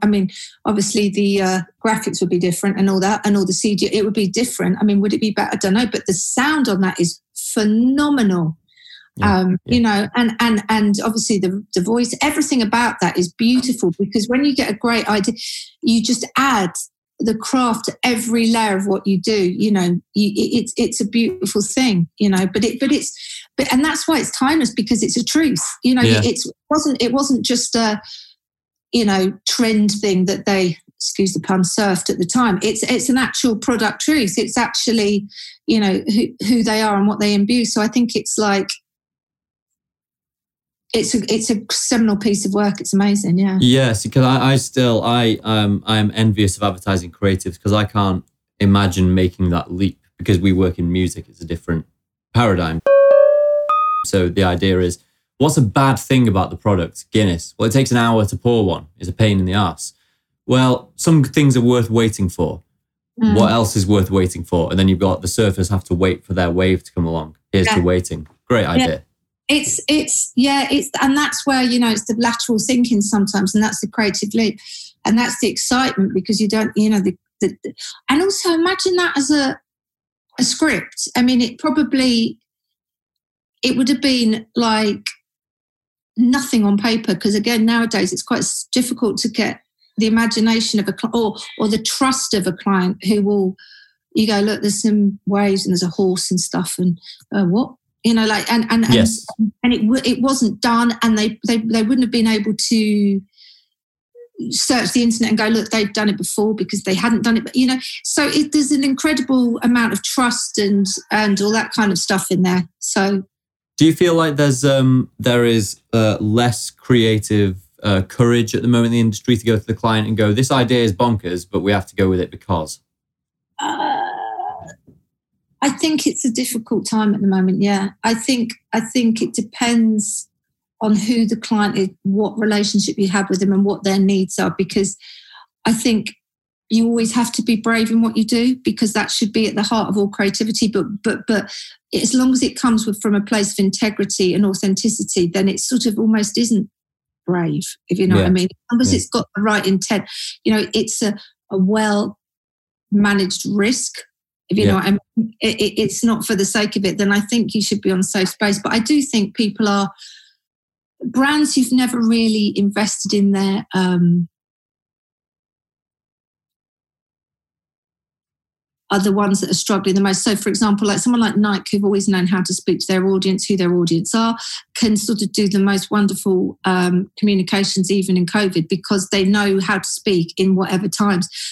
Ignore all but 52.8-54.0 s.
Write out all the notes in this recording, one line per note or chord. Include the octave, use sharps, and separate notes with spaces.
C#5
D5
D#6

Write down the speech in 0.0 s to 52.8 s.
I mean, obviously the uh, graphics would be different and all that, and all the CG. It would be different. I mean, would it be better? I don't know, but the sound on that is phenomenal. Yeah, um, yeah. you know, and and and obviously the the voice, everything about that is beautiful because when you get a great idea, you just add the craft every layer of what you do you know you, it's it's a beautiful thing you know but it but it's but and that's why it's timeless because it's a truth you know yeah. it, it wasn't it wasn't just a you know trend thing that they excuse the pun surfed at the time. It's it's an actual product truth. It's actually you know who, who they are and what they imbue. So i think it's like it's a it's a seminal piece of work. It's amazing. Yeah. Yes, because I, I still I um I am envious of advertising creatives because I can't imagine making that leap because we work in music. It's a different paradigm.